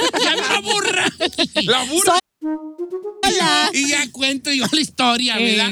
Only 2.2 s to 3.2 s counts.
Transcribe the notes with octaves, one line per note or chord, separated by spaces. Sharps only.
D#4
F4
F#4
G#4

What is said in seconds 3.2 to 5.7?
Sola. Y ya cuento yo la historia, ¿verdad?